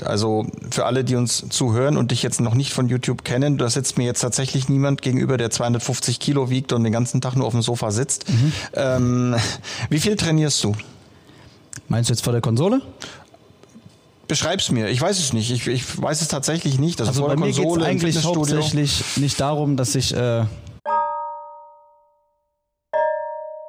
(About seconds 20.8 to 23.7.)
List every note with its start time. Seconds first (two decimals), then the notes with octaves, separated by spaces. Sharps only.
20.86 D5 A5 A#5 D#6
22.93 D5 D#5 A#5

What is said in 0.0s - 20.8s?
Also für alle, die uns zuhören und dich jetzt noch nicht von YouTube kennen, da sitzt mir jetzt tatsächlich niemand gegenüber, der 250 Kilo wiegt und den ganzen Tag nur auf dem Sofa sitzt. Ähm, wie viel trainierst du? Meinst du jetzt vor der Konsole? Beschreib's mir. Ich weiß es nicht. Ich, ich weiß es tatsächlich nicht. Also vor bei der mir geht es eigentlich Fitnessstudio. hauptsächlich nicht darum, dass ich äh,